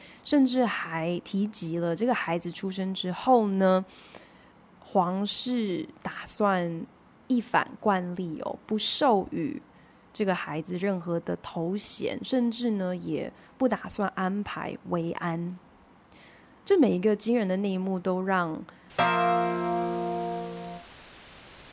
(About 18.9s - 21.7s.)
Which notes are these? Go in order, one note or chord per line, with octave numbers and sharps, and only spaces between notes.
F3 A#3 E5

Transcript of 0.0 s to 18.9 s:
甚至还提及了这个孩子出生之后呢，皇室打算。一反惯例哦，不授予这个孩子任何的头衔，甚至呢也不打算安排维安。这每一个惊人的内幕都让